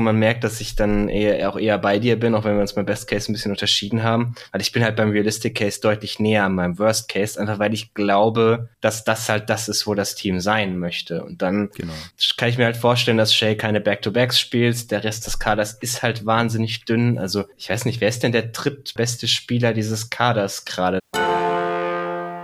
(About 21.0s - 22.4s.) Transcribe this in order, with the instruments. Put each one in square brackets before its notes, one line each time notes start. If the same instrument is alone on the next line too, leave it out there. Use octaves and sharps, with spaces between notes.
[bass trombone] F3 [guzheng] A4 F#5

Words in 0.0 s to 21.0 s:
man merkt, dass ich dann eher, auch eher bei dir bin, auch wenn wir uns beim Best Case ein bisschen unterschieden haben. Weil ich bin halt beim Realistic Case deutlich näher an meinem Worst Case, einfach weil ich glaube, dass das halt das ist, wo das Team sein möchte. Und dann genau. kann ich mir halt vorstellen, dass Shay keine Back-to-Backs spielt. Der Rest des Kaders ist halt wahnsinnig dünn. Also ich weiß nicht, wer ist denn der drittbeste Spieler dieses Kaders gerade?